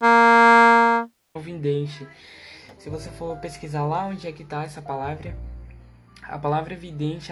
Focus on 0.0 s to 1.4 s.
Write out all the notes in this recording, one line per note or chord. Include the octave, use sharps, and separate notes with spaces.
A#3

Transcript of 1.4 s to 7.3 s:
um vidente. Se você for pesquisar lá onde é que está essa palavra, a palavra evidente,